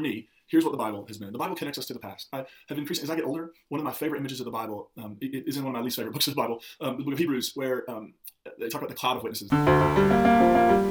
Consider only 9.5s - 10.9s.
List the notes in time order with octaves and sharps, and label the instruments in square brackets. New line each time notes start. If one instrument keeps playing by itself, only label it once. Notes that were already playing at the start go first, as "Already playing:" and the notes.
[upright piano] D3
D2
D2
G3
A#3
A#3
F3
A#3
G3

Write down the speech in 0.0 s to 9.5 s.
me, here's what the Bible has been. The Bible connects us to the past. I have increased as I get older. One of my favorite images of the Bible um, is in one of my least favorite books of the Bible, um, the Book of Hebrews, where um, they talk about the cloud of witnesses.